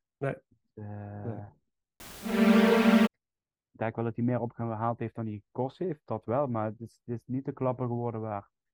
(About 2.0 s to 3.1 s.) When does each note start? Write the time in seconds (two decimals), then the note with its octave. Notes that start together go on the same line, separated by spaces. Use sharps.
2.21 G3 A3 A#3